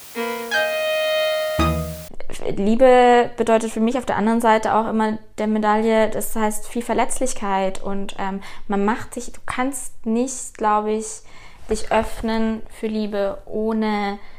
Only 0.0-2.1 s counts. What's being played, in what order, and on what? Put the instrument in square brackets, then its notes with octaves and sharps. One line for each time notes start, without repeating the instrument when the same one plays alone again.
[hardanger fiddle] A#3 B4
[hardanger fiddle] D#5 F5 [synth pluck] G#5 G6
[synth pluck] D#2 E3 D#6